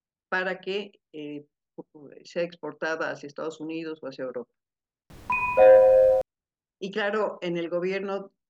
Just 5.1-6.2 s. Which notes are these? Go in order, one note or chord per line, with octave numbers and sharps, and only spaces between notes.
B5 D#7
C5 D#5 F#5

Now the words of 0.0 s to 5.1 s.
para que eh, sea exportada hacia Estados Unidos o hacia Europa.